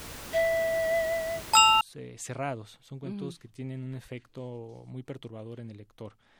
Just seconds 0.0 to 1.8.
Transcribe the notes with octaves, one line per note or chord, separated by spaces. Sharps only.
E5
A5 E6 F7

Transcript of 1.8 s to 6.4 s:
eh, cerrados son cuentos que tienen un efecto muy perturbador en el lector.